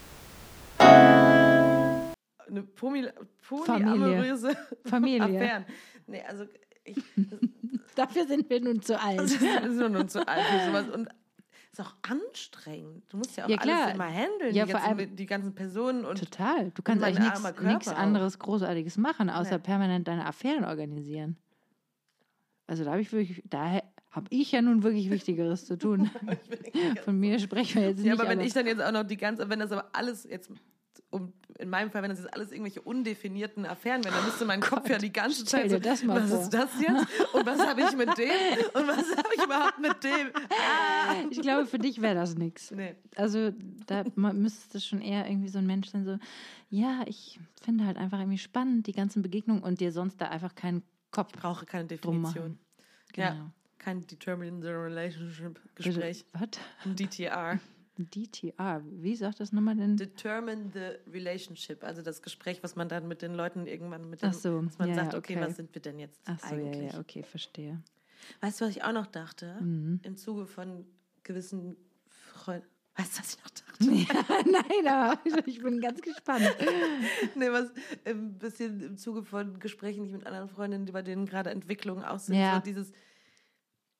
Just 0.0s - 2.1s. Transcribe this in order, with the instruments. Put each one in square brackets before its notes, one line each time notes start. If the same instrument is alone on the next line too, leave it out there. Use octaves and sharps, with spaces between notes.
[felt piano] C#3 A3 C4 [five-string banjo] E3 G#3 F#4 [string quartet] E4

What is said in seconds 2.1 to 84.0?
Eine polyamoröse Familie. Affären. Nee, also ich, Dafür sind wir nun zu alt. das ist nur nun zu alt für sowas. Und ist auch anstrengend. Du musst ja auch Ja, alles immer handeln, Ja, die, vor ganzen, allem- die ganzen Personen und Total. Du kannst eigentlich nichts- anderes Großartiges machen, außer Nee. permanent deine Affären organisieren. Also da habe ich wirklich, da habe ich ja nun wirklich Wichtigeres zu tun. Von mir sprechen wir jetzt Ja, nicht. aber wenn ich dann jetzt auch noch die ganze, wenn das aber alles jetzt, um, in meinem Fall, wenn das jetzt alles irgendwelche undefinierten Affären wären, dann müsste mein Kopf ja die ganze Zeit so, das was vor. ist das jetzt? Und was habe ich mit dem? Und was habe ich überhaupt mit dem? Ah! ich glaube, für dich wäre das nichts. Nee. Also da man müsste schon eher irgendwie so ein Mensch sein, so, ja, ich finde halt einfach irgendwie spannend, die ganzen Begegnungen und dir sonst da einfach keinen Kopf Brauche keine Definition. Genau. Ja, kein Determined Relationship Gespräch. Was? Ein DTR. DTR. Wie sagt das nochmal denn? Determine the relationship, also das Gespräch, was man dann mit den Leuten irgendwann mit dem, Ach so, dass man ja, sagt, ja, okay, okay. was sind wir denn jetzt Ach so, ja, eigentlich? ja, okay, verstehe. Weißt du, was ich auch noch dachte? Mhm. Im Zuge von gewissen Freunden. Weißt du, was ich noch dachte? Ja, nein, aber ich bin ganz gespannt. nee, was ein bisschen im Zuge von Gesprächen, die ich mit anderen Freundinnen, bei denen gerade Entwicklungen auch sind, Ja. so dieses